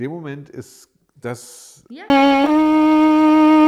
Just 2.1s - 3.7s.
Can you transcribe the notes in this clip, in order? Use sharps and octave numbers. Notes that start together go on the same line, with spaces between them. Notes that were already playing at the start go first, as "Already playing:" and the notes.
Already playing: C#4
D#4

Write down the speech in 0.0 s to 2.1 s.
dem Moment ist das, Ja.